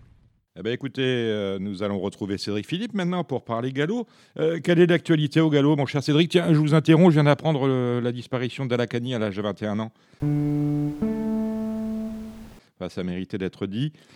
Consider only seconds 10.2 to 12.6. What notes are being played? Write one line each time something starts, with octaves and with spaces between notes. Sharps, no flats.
D3
A3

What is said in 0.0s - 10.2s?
Eh bien, écoutez, euh, nous allons retrouver Cédric Philippe maintenant pour parler galop. Euh, quelle est l'actualité au galop, mon cher Cédric? Tiens, je vous interromps, je viens d'apprendre la disparition d'Alakani à l'âge de 21 ans.